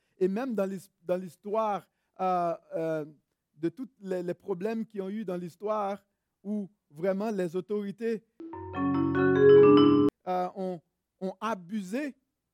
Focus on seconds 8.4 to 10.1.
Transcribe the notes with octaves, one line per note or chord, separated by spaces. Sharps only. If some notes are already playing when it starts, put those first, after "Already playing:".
Already playing: E4
F#2
C#3 F#3 C#4
F#2 E4
C#3 F#3 C#4 F#4
G#2 G#4
E4
G#3 B3
D4
G#2 E4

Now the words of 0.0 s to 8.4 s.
Et même dans l'histoire euh, euh, de tous les, problèmes qui ont eu dans l'histoire, où vraiment les autorités